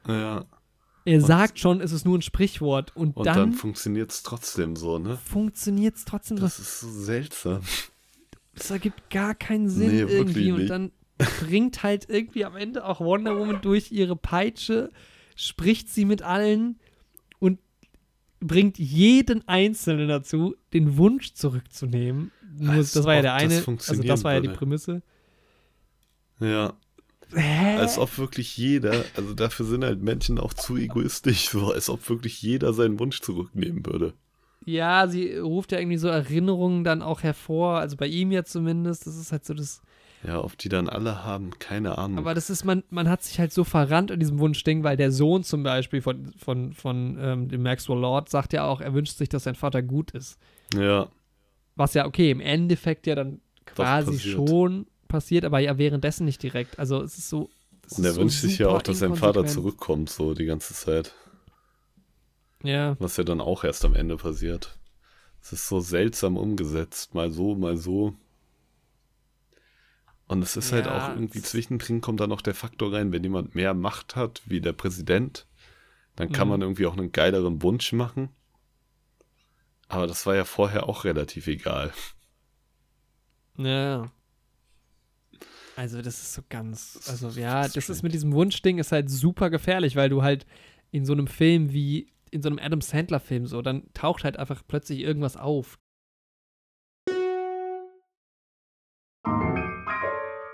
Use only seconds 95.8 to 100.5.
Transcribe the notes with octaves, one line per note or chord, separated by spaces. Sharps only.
F#4
D#2 G#2 A#5 C6 D6 E6
D1 F2 F#4 A4 C7
D#6 G6 C#7 D#7
C6 D#6 F6 G#6 A#6 D7
A4 C#5 D5 C6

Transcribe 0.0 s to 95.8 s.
Ja, Er sagt schon, es ist nur ein Sprichwort. Und, Und dann, dann, funktioniert es trotzdem so, ne? funktioniert es trotzdem so. Das ist so seltsam. Das ergibt gar keinen Sinn Nee, irgendwie. Und dann bringt halt irgendwie am Ende auch Wonder Woman durch ihre Peitsche, spricht sie mit allen und bringt jeden Einzelnen dazu, den Wunsch zurückzunehmen. Nur, das war ja der das eine, also das war ja die. Prämisse. Ja, Hä? als ob wirklich jeder, also dafür sind halt Menschen auch zu egoistisch, so als ob wirklich jeder seinen Wunsch zurücknehmen würde. Ja, sie ruft ja irgendwie so Erinnerungen dann auch hervor, also bei ihm ja zumindest. Das ist halt so das. Ja, ob die dann alle haben, keine Ahnung. Aber das ist, man, man hat sich halt so verrannt an diesem Wunschding, weil der Sohn zum Beispiel von, von, von ähm, dem Maxwell Lord sagt ja auch, er wünscht sich, dass sein Vater gut ist. ja, Was ja, okay, im Endeffekt ja dann quasi schon passiert, aber ja währenddessen nicht direkt. Also es ist so. es und er so wünscht sich ja auch, dass sein Vater zurückkommt, so die ganze Zeit. Ja. Was ja dann auch erst am Ende passiert. Es ist so seltsam umgesetzt, mal so, mal so. Und es ist halt Ja, auch irgendwie zwischendrin kommt da noch der Faktor rein, wenn jemand mehr Macht hat, wie der Präsident, dann kann Mhm. man irgendwie auch einen geileren Wunsch machen. Aber das war ja vorher auch relativ egal. Ja. Also das ist so ganz, also ja, das ist mit diesem Wunschding ist halt super gefährlich, weil du halt in so einem Film wie in so einem Adam Sandler Film so, dann taucht halt einfach plötzlich irgendwas auf.